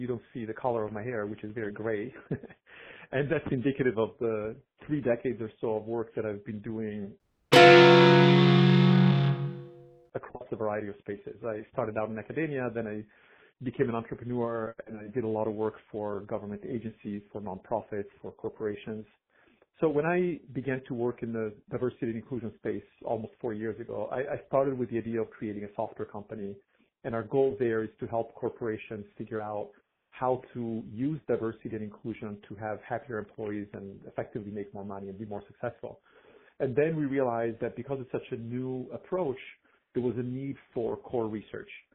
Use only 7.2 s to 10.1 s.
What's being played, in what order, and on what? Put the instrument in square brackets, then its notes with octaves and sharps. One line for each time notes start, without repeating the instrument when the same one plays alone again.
[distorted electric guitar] C#3 E5 [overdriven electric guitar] F#3 [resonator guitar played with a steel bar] F4 B4